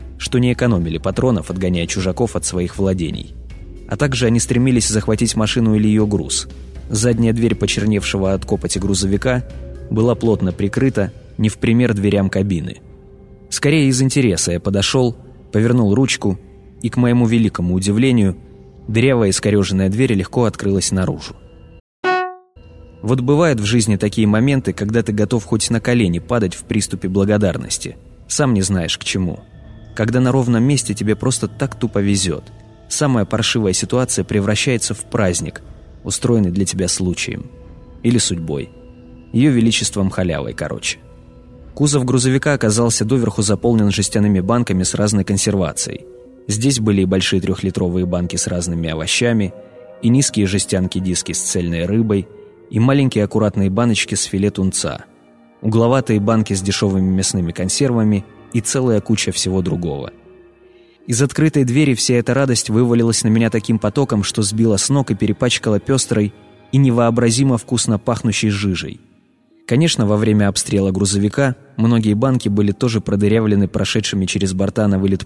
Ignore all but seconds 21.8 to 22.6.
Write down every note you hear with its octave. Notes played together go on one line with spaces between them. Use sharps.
F#4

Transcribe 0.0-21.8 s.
что не экономили патронов, отгоняя чужаков от своих владений. А также они стремились захватить машину или ее груз. Задняя дверь почерневшего от копоти грузовика была плотно прикрыта, не в пример дверям кабины. Скорее из интереса я подошел, повернул ручку, и, к моему великому удивлению, дырявая искореженная дверь легко открылась наружу.